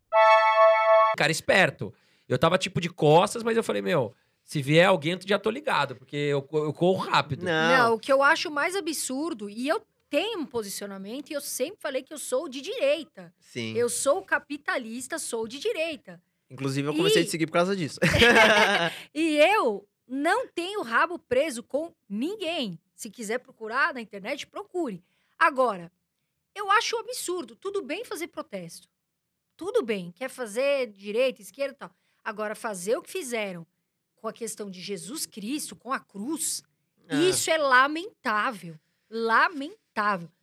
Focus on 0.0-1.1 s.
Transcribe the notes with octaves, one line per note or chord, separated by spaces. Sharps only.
E5 A5 C#6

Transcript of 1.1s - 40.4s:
cara, esperto. Eu tava tipo de costas, mas eu falei, meu, se vier alguém, eu já tô ligado, porque eu, eu corro rápido. Não. Não, o que eu acho mais absurdo, e eu tenho um posicionamento, e eu sempre falei que eu sou de direita. Sim. Eu sou capitalista, sou de direita. Inclusive, eu comecei a E- te seguir por causa disso. E eu não tenho rabo preso com ninguém. Se quiser procurar na internet, procure. Agora, eu acho um absurdo. Tudo bem fazer protesto. Tudo bem. Quer fazer direita, esquerda e tal. Agora, fazer o que fizeram com a questão de Jesus Cristo, com a cruz, Ah. isso é lamentável. Lamentável.